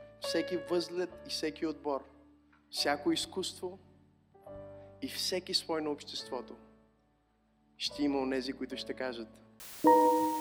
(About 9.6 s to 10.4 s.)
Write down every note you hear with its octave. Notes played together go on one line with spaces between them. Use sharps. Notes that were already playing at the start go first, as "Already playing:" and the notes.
D#4 B4 A#5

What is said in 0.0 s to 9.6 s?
всеки възглед и всеки отбор, всяко изкуство и всеки слой на обществото, ще има онези, които ще кажат